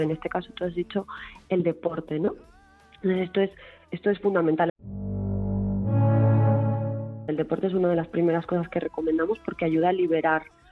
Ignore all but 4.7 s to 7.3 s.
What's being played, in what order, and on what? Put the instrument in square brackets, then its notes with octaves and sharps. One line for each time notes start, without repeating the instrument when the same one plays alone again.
[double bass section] G1
A2 D3 A3 C#4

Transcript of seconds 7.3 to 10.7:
El deporte es una de las primeras cosas que recomendamos porque ayuda a liberar